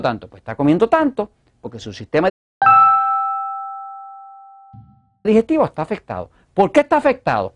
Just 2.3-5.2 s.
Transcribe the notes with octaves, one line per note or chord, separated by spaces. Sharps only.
G5 E6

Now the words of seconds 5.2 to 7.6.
digestivo está afectado. ¿Por qué está afectado?